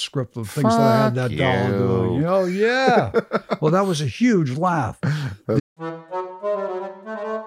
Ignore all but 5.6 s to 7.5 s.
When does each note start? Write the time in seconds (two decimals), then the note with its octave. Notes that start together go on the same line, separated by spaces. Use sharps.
5.79 E3
6.11 F#3
6.42 G#3
6.54 G3
6.66 F#3
6.79 G3
7.05 A3
7.14 G#3
7.22 A3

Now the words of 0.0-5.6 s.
script, the things that I had that Fuck doll you. doing. Oh yeah. well, that was a huge laugh. That's